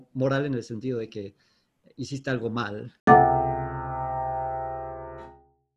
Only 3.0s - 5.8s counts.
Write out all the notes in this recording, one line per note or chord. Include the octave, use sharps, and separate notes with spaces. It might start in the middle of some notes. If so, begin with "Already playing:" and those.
C#2 C3 A4 F#5 D6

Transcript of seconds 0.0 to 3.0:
moral en el sentido de que hiciste algo mal.